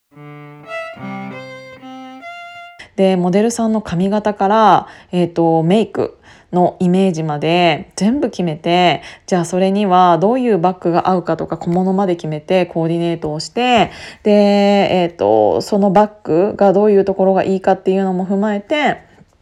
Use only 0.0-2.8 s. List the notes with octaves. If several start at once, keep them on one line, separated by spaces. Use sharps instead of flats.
D3
E5 F5
C3 G3
C5
C4
F5